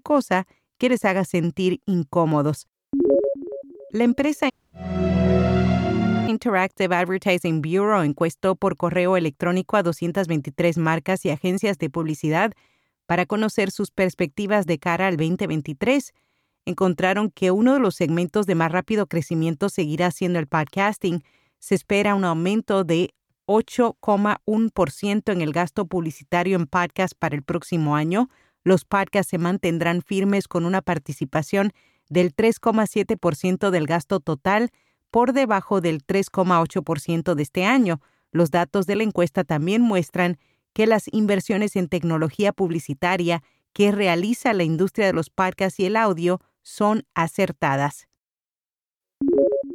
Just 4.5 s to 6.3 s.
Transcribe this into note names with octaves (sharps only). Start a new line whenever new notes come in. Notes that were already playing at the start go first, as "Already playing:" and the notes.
E2 B2 F#3 E5
F5
A2 F#3 F5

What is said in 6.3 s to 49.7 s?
Interactive Advertising Bureau encuestó por correo electrónico a 223 marcas y agencias de publicidad para conocer sus perspectivas de cara al 2023. Encontraron que uno de los segmentos de más rápido crecimiento seguirá siendo el podcasting. Se espera un aumento de 8,1% en el gasto publicitario en podcast para el próximo año. Los podcasts se mantendrán firmes con una participación del 3,7% del gasto total por debajo del 3,8% de este año. Los datos de la encuesta también muestran que las inversiones en tecnología publicitaria que realiza la industria de los podcasts y el audio son acertadas.